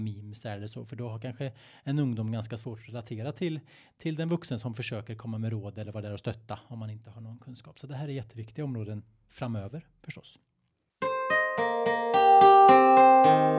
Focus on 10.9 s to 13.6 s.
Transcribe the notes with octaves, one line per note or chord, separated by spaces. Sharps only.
C5
D#5
A#3
A#3
G4
G4
C4
C5
D#3